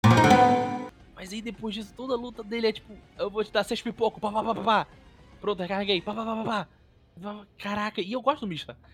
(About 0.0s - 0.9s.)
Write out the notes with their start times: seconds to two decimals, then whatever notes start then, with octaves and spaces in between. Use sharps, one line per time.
0.04 A#2
0.11 F3
0.17 D#4
0.24 D3
0.30 B3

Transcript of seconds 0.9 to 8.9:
Mas aí depois disso, toda a luta dele é tipo, eu vou te dar seis pipocos, pá, pá, pá, pá, pá. Pronto, recarreguei, pá, pá, pá, pá, pá. Caraca, e eu gosto do Mista.